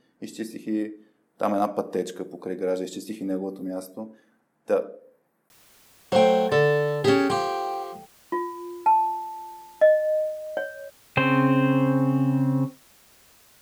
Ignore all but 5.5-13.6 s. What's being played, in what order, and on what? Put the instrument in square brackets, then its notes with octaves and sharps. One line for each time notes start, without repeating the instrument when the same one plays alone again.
[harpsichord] F#3 A3 [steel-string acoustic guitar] C5 G5
[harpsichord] D3 [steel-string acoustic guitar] A4
[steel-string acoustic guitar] C#4 G4 [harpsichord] G#4 A5
[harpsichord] F3 G4 [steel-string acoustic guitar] G5
[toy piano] F4
A5
D#5
C#5
[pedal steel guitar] C#3 C4 C5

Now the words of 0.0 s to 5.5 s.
изчистих и там една пътечка покрай гаража, изчистих и неговото място. Та,